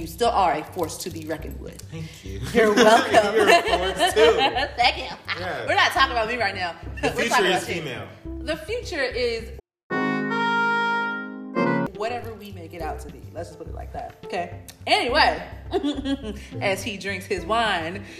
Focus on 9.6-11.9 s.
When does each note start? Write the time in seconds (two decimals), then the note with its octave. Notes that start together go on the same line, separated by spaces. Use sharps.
9.90 D#3 G#3 C4 D#4 F#4
10.31 A#4
11.55 C#3 F3 A#3 C#4 C5
11.66 B4